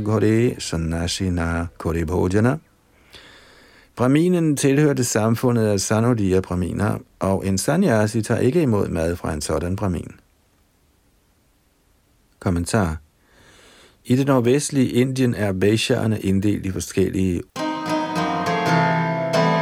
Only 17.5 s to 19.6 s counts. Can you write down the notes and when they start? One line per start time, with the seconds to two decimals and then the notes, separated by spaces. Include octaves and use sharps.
17.56 C4 D#4
17.86 F#3 B3 D#4
18.15 F#2 F3 C4
18.46 F3 A3 G#4 C5 C#5
18.66 C3 E3 A4 F5
19.33 E3 G3 A3 B3 C4 E4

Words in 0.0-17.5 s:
Gore Sanashina Kore Bhojana Braminen tilhørte samfundet af Sanodia Braminer, og en sanyasi tager ikke imod mad fra en sådan bramin. Kommentar I det nordvestlige Indien er Vaishya'erne inddelt i forskellige